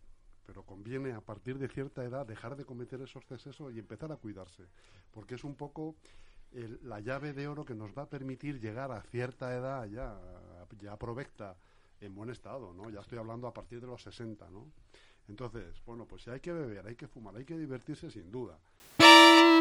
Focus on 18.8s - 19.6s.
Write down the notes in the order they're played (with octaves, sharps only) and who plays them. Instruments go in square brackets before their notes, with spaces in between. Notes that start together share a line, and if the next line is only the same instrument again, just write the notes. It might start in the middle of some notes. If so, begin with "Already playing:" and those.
[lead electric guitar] E4 [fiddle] D5 A#5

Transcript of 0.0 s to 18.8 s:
pero conviene a partir de cierta edad dejar de cometer esos excesos y empezar a cuidarse, porque es un poco el- la llave de oro que nos va a permitir llegar a cierta edad ya, ya provecta, en buen estado, ¿no? Ya estoy hablando a partir de los 60, ¿no? Entonces, bueno, pues si hay que beber, hay que fumar, hay que divertirse sin duda,